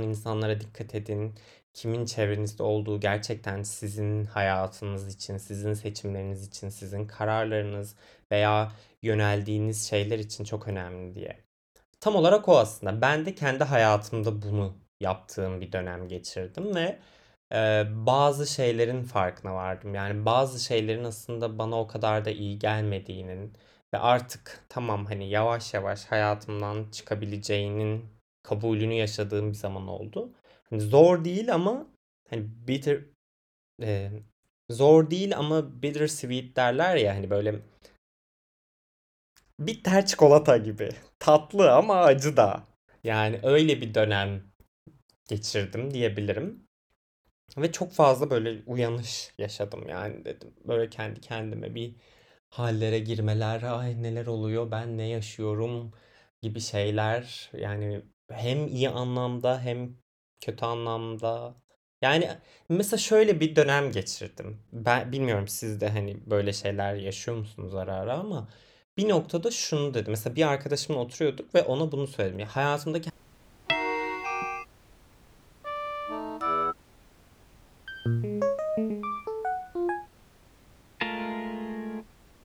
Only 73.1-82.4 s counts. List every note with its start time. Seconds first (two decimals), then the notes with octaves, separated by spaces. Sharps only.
73.70 D#4 F#4 A#4 E5 C7 E7
74.24 G5 D6 D#7 E7
75.65 D5
76.09 A3 D#4
76.41 E2 E4 D5 F#5 E6
77.88 G6
78.06 A#2
78.24 G#3
78.42 C#5
78.59 D#5
78.77 A3
78.90 G#3
79.03 D6
79.27 A4
79.45 F#5
79.75 F4
79.89 G#5
81.01 G#3 A3 F4 A#4 A5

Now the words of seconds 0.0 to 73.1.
insanlara dikkat edin. Kimin çevrenizde olduğu gerçekten sizin hayatınız için, sizin seçimleriniz için, sizin kararlarınız veya yöneldiğiniz şeyler için çok önemli diye. Tam olarak o aslında. Ben de kendi hayatımda bunu yaptığım bir dönem geçirdim ve e, bazı şeylerin farkına vardım. Yani bazı şeylerin aslında bana o kadar da iyi gelmediğinin ve artık tamam hani yavaş yavaş hayatımdan çıkabileceğinin kabulünü yaşadığım bir zaman oldu. Hani zor değil ama hani bitter e, zor değil ama bitter sweet derler ya hani böyle bitter çikolata gibi. Tatlı ama acı da. Yani öyle bir dönem geçirdim diyebilirim. Ve çok fazla böyle uyanış yaşadım yani dedim. Böyle kendi kendime bir hallere girmeler, ay neler oluyor, ben ne yaşıyorum gibi şeyler. Yani hem iyi anlamda hem kötü anlamda. Yani mesela şöyle bir dönem geçirdim. Ben bilmiyorum siz de hani böyle şeyler yaşıyor musunuz ara ara ama bir noktada şunu dedim. Mesela bir arkadaşımla oturuyorduk ve ona bunu söyledim. Ya hayatımdaki